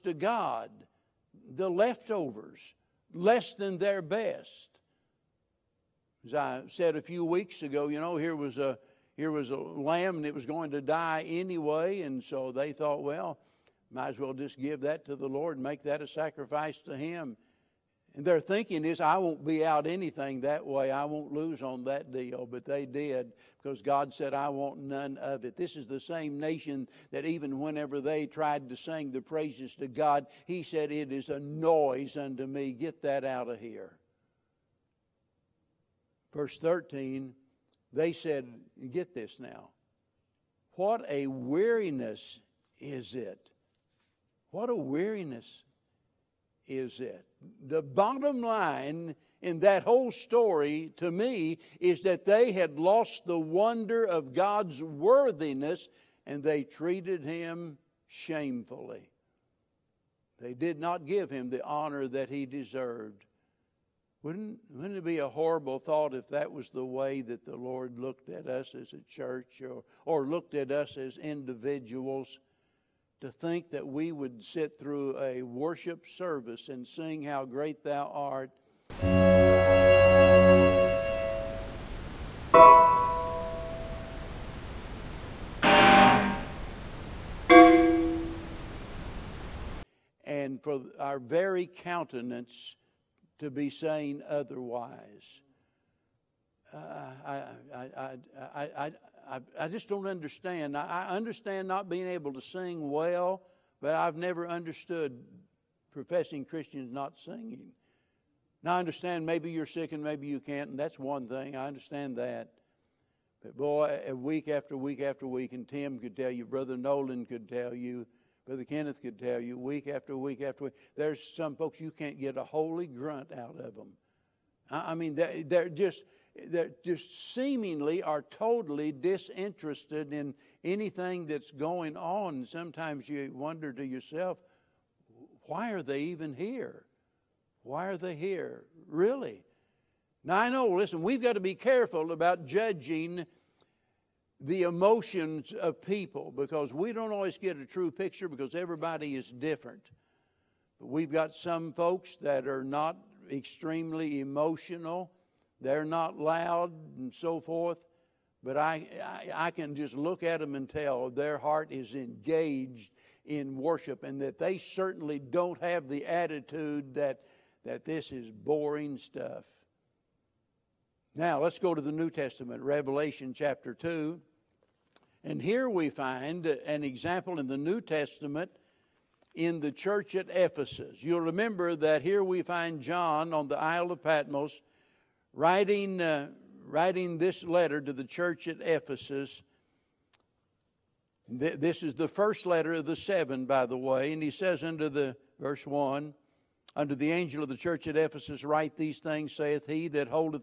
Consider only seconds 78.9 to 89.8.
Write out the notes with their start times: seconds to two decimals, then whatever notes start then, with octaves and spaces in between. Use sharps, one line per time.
79.03 F#2 C#5 E5
82.54 B4 E5 C#6
85.64 B2 D3 G3 G#4 G5 A#5
87.50 E4 F4 B4 F5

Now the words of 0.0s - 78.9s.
to God, the leftovers, less than their best. As I said a few weeks ago, you know, here was a here was a lamb and it was going to die anyway, and so they thought, well, might as well just give that to the Lord and make that a sacrifice to Him. And their thinking is, I won't be out anything that way. I won't lose on that deal. But they did because God said, I want none of it. This is the same nation that even whenever they tried to sing the praises to God, He said, It is a noise unto me. Get that out of here. Verse 13, they said, Get this now. What a weariness is it what a weariness is it? The bottom line in that whole story to me is that they had lost the wonder of God's worthiness and they treated him shamefully. They did not give him the honor that he deserved. Wouldn't, wouldn't it be a horrible thought if that was the way that the Lord looked at us as a church or, or looked at us as individuals? To think that we would sit through a worship service and sing how great thou art,